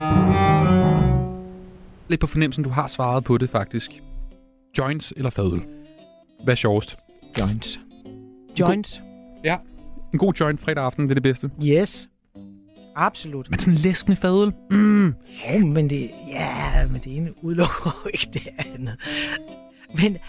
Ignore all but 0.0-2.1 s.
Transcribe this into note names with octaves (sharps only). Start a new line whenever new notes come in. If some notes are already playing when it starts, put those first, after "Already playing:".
Already playing: D#3
G2 D3 F#3
F#2 G3
D#3 G#3
F#2 F#3
D#3 G#3
C2